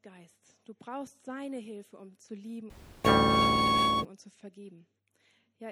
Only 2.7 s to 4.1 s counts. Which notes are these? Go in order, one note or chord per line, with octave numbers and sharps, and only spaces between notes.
A1 D2 G3 C#6